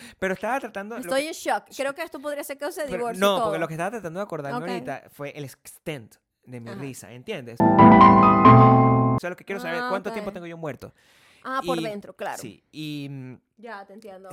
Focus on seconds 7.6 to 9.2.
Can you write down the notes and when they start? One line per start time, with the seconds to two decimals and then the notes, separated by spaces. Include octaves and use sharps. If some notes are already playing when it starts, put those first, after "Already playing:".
Already playing: A2 E3 G3 B3 A5
7.78 A2 E3 G3 B3 B5
7.92 B5
8.01 C6
8.23 D#6
8.45 B2 A3 C4 C6